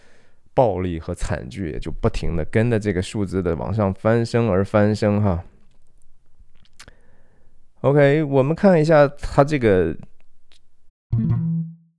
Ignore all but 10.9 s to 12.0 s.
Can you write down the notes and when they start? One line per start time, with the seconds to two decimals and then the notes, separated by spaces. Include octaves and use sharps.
11.12 A#2
11.18 A3
11.24 E3
11.30 A#2
11.35 E3